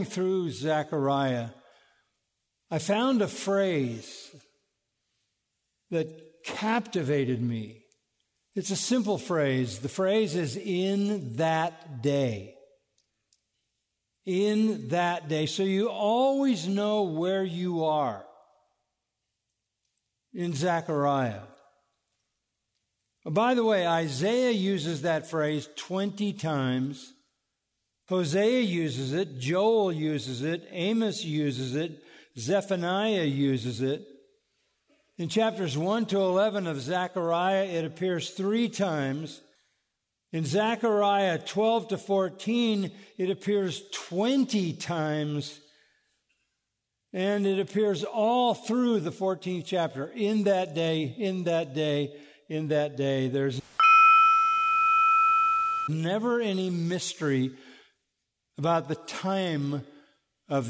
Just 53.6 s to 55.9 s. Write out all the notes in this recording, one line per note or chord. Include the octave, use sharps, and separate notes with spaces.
E6 D#7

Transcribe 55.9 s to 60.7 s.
never any mystery about the time of